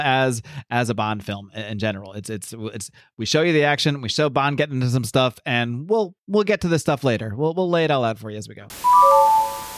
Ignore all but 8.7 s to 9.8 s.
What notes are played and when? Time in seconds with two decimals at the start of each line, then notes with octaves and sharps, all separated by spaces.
8.84 B5
8.93 D6
9.02 C#5
9.11 A5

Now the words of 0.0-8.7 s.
as as a Bond film in, in general. It's it's it's we show you the action, we show Bond getting into some stuff, and we'll we'll get to this stuff later. We'll we'll lay it all out for you as we go.